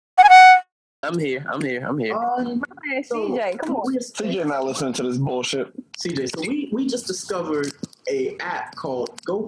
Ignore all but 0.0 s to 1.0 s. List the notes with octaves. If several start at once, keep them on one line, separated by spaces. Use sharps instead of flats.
F#5
G#5
F#5